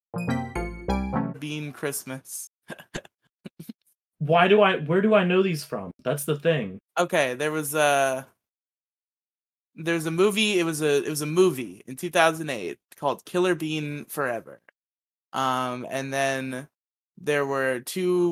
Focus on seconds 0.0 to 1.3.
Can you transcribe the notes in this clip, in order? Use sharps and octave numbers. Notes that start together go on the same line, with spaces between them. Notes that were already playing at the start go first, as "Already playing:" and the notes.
A#2 F3 D#7
F#2 C3 A#3 C4 G5 B6
A1 F3 F4 C#7
C2 G3 G#5 D7
C3 E3 F#3 A3 C#4